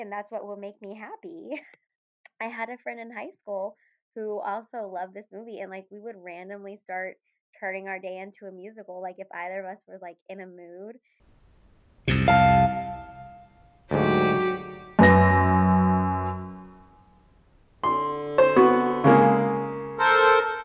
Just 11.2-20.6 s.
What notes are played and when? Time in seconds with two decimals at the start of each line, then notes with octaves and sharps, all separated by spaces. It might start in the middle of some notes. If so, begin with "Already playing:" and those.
12.08 C2 F2 C3
12.28 F5 A5
13.91 D2 G#2 F#3 F#4 G4
14.99 F#2 B4 A#6
17.84 D3 C6
18.38 C5
18.56 B3 F#4
19.04 C#3 G#3 A#3
19.99 A4 A#4 C5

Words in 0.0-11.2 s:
And that's what will make me happy. I had a friend in high school who also loved this movie, and like we would randomly start turning our day into a musical. Like if either of us were like in a mood,